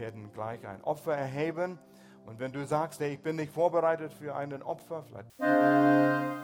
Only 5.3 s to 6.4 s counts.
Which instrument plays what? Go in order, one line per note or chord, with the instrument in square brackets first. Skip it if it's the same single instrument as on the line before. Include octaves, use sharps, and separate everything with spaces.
[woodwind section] C#3 D4 [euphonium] C4 [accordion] C5 [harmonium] D#5 F5